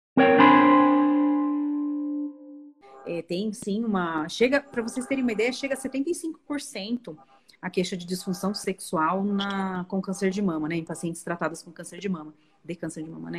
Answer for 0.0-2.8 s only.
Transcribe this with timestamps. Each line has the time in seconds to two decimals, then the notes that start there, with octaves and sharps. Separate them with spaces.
0.17 C4 A#4 C#5 G5
0.38 D4 C5 G#5 B5 C6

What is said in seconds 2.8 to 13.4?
É, tem sim uma. Chega, para vocês terem uma ideia, chega a 75% a queixa de disfunção sexual na, com câncer de mama, né? Em pacientes tratados com câncer de mama, de câncer de mama, né?